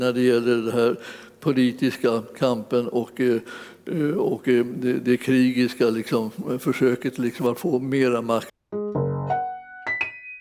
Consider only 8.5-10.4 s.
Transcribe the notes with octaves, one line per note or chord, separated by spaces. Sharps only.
G#3
F#1
F#5
B6
D#7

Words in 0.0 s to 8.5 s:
när det gäller den här politiska kampen och, eh, och det, det krigiska liksom, försöket liksom att få mera makt